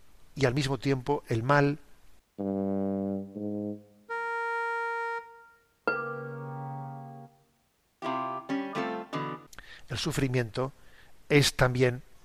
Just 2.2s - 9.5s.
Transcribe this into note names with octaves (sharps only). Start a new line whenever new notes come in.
G2
G#2
A#4
C#3 A#3 G4 B4
C3 E4 F4 G4
G3 C#4
G3 A3 C4 F4 A4
B2 D3 E3